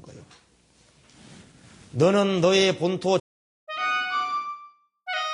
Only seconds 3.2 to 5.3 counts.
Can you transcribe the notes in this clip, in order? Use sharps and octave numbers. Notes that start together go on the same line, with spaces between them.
D#5
F#5 D#6
D6
F#5
D#5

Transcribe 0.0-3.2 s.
거예요. 너는 너의 본토